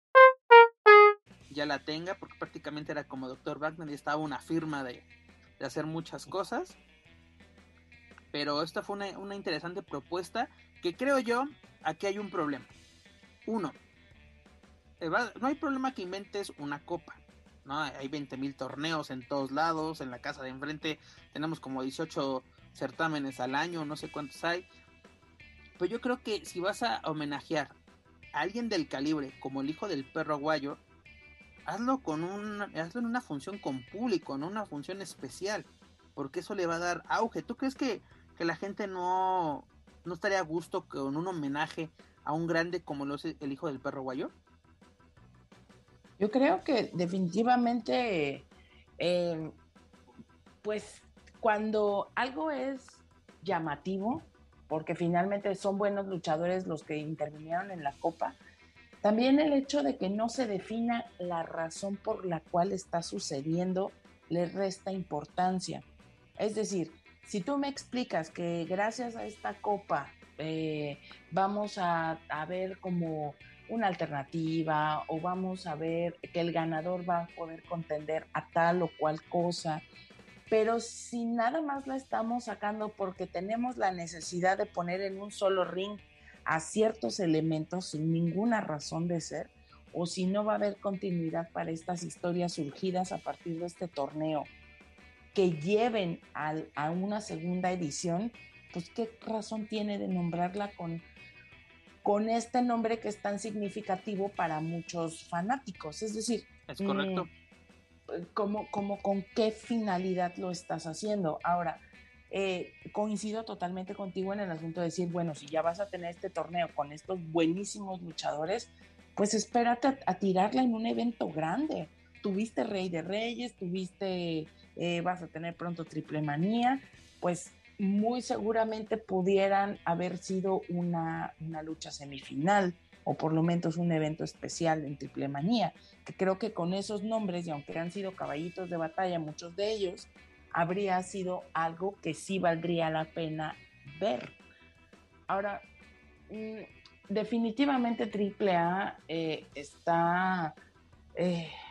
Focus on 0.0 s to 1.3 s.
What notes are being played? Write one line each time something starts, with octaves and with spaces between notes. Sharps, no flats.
C5
A#4
G#4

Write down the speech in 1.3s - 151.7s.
ya la tenga, porque prácticamente era como Dr. Wagner y estaba una firma de, hacer muchas cosas. Pero esta fue una, interesante propuesta que creo yo, aquí hay un problema. Uno, no hay problema que inventes una copa. ¿No? Hay 20 mil torneos en todos lados, en la casa de enfrente tenemos como 18 certámenes al año, no sé cuántos hay. Pero yo creo que si vas a homenajear a alguien del calibre como el hijo del perro aguayo, hazlo con un, hazlo en una función con público, en una función especial, porque eso le va a dar auge. ¿Tú crees que, que la gente no, no estaría a gusto con un homenaje a un grande como lo es el hijo del perro aguayo? Yo creo que definitivamente, eh, pues cuando algo es llamativo, porque finalmente son buenos luchadores los que intervinieron en la Copa, también el hecho de que no se defina la razón por la cual está sucediendo le resta importancia. Es decir, si tú me explicas que gracias a esta copa eh, vamos a, ver como una alternativa o vamos a ver que el ganador va a poder contender a tal o cual cosa. Pero si nada más la estamos sacando porque tenemos la necesidad de poner en un solo ring a ciertos elementos sin ninguna razón de ser, o si no va a haber continuidad para estas historias surgidas a partir de este torneo que lleven a una segunda edición, pues qué razón tiene de nombrarla con con este nombre que es tan significativo para muchos fanáticos. Es decir, es correcto. Mm, ¿cómo, con qué finalidad lo estás haciendo? Ahora, eh, coincido totalmente contigo en el asunto de decir, bueno, si ya vas a tener este torneo con estos buenísimos luchadores, pues espérate a, tirarla en un evento grande. Tuviste Rey de Reyes, tuviste, eh, vas a tener pronto Triple Manía, pues muy seguramente pudieran haber sido una, lucha semifinal o por lo menos un evento especial en Triple Manía, que creo que con esos nombres, y aunque han sido caballitos de batalla muchos de ellos, habría sido algo que sí valdría la pena ver. Ahora, mm, definitivamente Triple A eh, está eh,